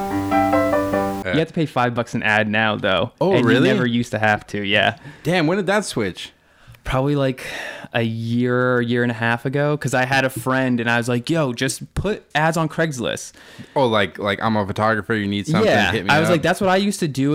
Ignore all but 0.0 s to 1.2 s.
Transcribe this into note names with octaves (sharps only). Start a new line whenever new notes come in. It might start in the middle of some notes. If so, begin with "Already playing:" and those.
Already playing: G3
G2
G2 E5 G5
G2 C5 E5
G2 B4 D5
G3 B4 D5